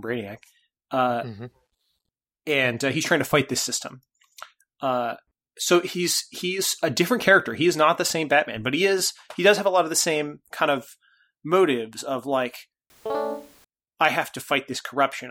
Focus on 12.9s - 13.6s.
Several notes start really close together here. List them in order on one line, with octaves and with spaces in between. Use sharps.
A3 C#4 D4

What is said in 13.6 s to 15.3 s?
i have to fight this corruption.